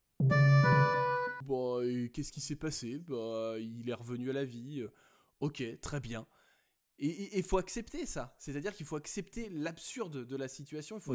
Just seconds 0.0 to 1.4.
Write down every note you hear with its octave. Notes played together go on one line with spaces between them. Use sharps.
C3
C#3 D5
C3 B4
C#3